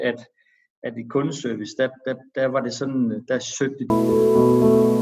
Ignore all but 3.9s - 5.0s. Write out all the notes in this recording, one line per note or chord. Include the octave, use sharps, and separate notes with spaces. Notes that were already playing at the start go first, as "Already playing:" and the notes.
Already playing: B2 A3 E4
A4
B2
A3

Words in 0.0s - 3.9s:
at, at i kundeservice, der, der, der var det sådan, der søgte